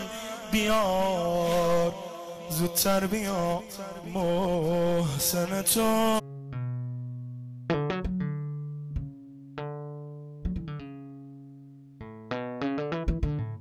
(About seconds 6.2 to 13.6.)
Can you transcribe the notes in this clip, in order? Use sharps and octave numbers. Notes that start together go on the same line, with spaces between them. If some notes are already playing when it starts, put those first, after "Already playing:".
Already playing: C#3
B2
E3
D3
F#3
F#3
D3
C#3
D3
F#3
E3
D3
C#3
A2
B2
C#3
D3
E3
E3
D3
A2